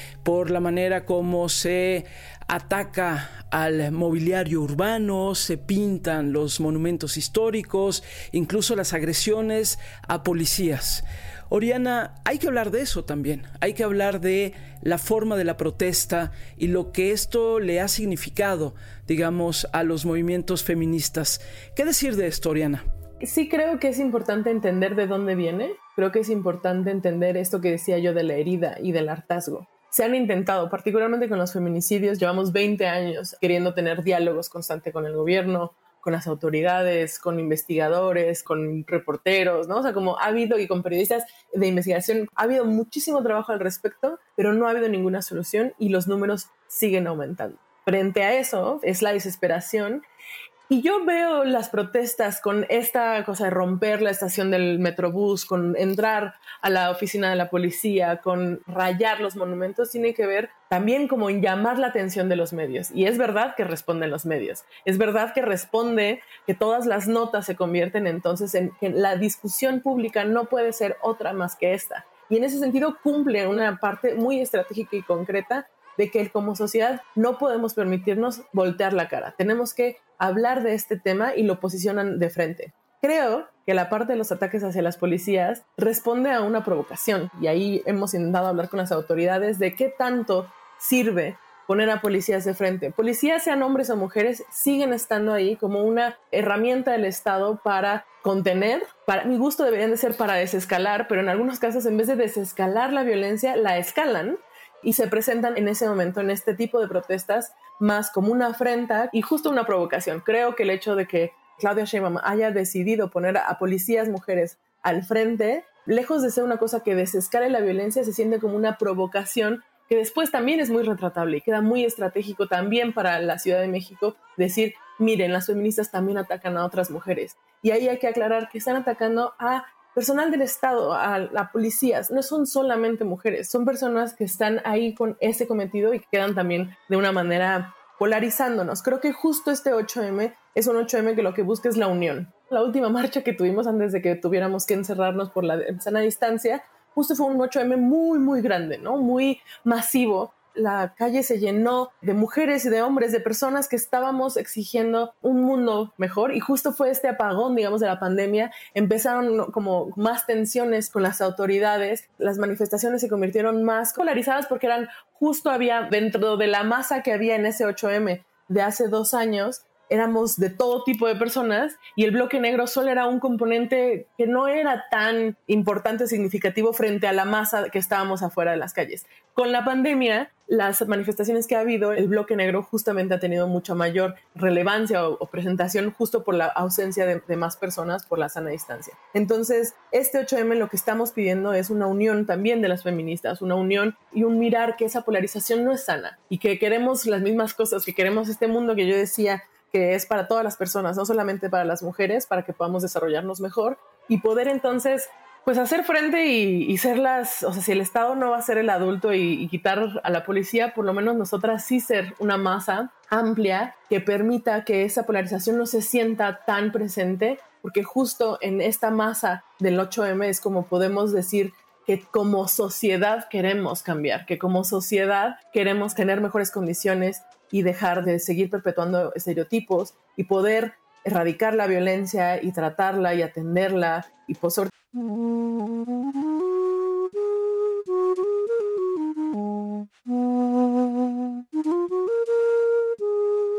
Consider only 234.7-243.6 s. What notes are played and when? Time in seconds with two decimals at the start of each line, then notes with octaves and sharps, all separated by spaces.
234.94 B3
235.01 A#3
235.08 G#3
235.16 A#3
235.60 G#3
235.67 A#3
235.86 B3
236.03 C#4
236.14 C#4
236.22 D#4
236.40 F#4
237.14 G#4
237.87 F#4
238.17 F#4
238.24 G#4
238.48 A#4
238.60 G#4
238.78 F#4
238.97 D#4
239.15 D#4
239.34 G#3
240.06 B3
241.53 D#4
241.65 D#4
241.71 F4
241.90 F#4
242.08 A#4
242.27 A#4
243.00 G#4